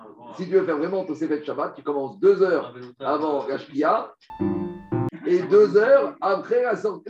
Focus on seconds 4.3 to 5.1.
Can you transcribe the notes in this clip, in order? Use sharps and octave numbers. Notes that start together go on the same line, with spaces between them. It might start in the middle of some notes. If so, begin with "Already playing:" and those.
Already playing: A5
G2 F3
C3 F3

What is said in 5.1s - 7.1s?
et deux heures après la sortie.